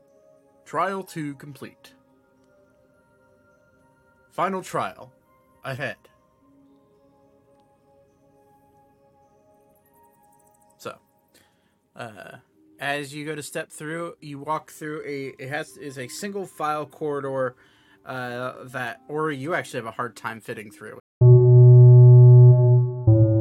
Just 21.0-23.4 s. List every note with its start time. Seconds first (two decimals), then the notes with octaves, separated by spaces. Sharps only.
21.21 B2
23.07 A2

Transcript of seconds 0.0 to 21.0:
Trial 2 complete. Final trial ahead. So, uh, as you go to step through, you walk through a it has is a single file corridor uh, that Ori you actually have a hard time fitting through.